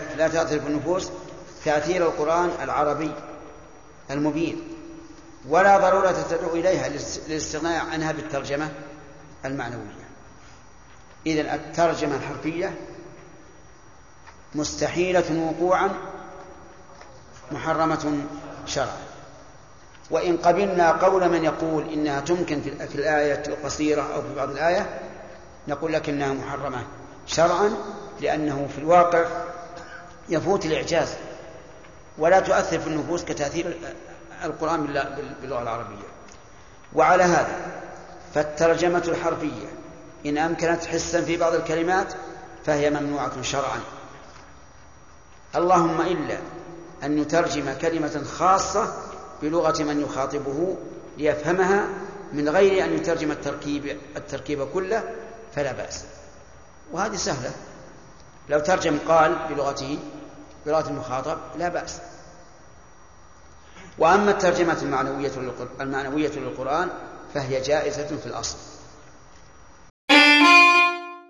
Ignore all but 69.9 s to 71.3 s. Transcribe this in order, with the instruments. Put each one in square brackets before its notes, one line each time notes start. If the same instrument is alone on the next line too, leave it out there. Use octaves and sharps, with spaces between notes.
[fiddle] D4
F4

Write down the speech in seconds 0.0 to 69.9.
لا تأثر في النفوس تأثير القرآن العربي المبين. ولا ضرورة تدعو إليها للاستغناء عنها بالترجمة المعنوية. إذا الترجمة الحرفية مستحيلة وقوعا محرمة شرعا. وإن قبلنا قول من يقول إنها تمكن في الآية القصيرة أو في بعض الآية نقول لكنها محرمة شرعا لأنه في الواقع يفوت الإعجاز ولا تؤثر في النفوس كتأثير القرآن باللغة العربية. وعلى هذا فالترجمة الحرفية إن أمكنت حسا في بعض الكلمات فهي ممنوعة شرعا. اللهم إلا أن يترجم كلمة خاصة بلغة من يخاطبه ليفهمها من غير أن يترجم التركيب التركيب كله فلا بأس. وهذه سهلة. لو ترجم قال بلغته بلغة المخاطب لا بأس. وأما الترجمة المعنوية المعنوية للقرآن فهي جائزة في الأصل.